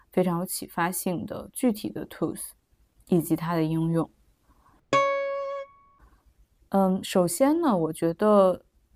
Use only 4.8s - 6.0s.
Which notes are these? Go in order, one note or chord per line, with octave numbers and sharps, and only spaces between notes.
C#5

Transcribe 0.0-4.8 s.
非常有启发性的具体的 tools，以及它的应用。